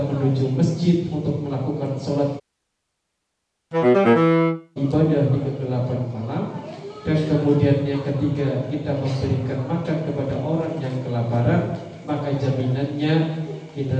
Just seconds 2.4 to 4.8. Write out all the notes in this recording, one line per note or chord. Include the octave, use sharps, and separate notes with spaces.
E3
B2
G3
A#2
E3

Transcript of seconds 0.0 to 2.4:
menuju masjid Untuk melakukan sholat